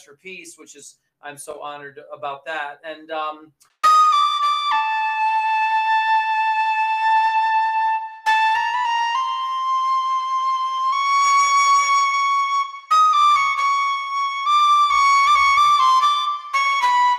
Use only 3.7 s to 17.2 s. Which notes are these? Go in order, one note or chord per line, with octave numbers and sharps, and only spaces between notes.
D#6
D6
D6
A5
A5
A#5
B5
A#5
C6
C#6
D#6
D6
C#6
C#6
D6
C#6
D6
C#6
D6
C6
D6
C#6
B5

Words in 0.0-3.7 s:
for Peace, which is I'm so honored about that. And um,